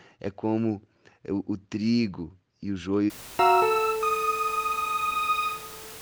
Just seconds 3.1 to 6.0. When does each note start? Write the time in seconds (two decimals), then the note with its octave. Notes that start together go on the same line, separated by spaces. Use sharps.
3.39 F#4 F5 A#5 E6
3.62 A4
4.03 D#6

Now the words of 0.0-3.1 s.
é como o, o trigo e o joio.